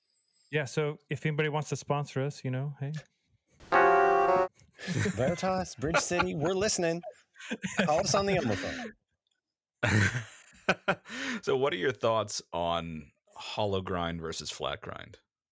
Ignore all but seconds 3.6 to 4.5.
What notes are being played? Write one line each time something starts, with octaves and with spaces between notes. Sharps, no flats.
F3 C#4 F#4 G4
F#3